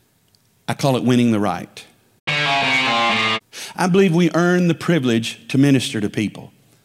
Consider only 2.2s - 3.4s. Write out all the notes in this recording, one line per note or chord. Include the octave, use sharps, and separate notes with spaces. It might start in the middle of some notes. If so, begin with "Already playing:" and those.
D3
C#3
C3
A#2
A2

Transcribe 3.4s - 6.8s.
I believe we earn the privilege to minister to people.